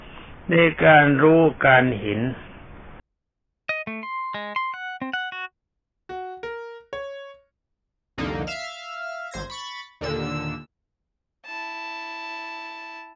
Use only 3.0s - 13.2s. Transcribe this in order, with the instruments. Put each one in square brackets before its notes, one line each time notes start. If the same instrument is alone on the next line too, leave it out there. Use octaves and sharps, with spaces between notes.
[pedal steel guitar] D#5
A3
C6
G#3
C6
F#5
C4
F#5
F#4
[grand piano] F#4
A#4
C#5
[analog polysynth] C2 F2 D3 A#3 D#4
E5 F5 F6
G#1 C5 G#6 A#6
B5 C#6 A6
D#2 A#2 D3 E6
[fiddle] E4 A5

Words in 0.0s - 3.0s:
ในการรู้การเห็น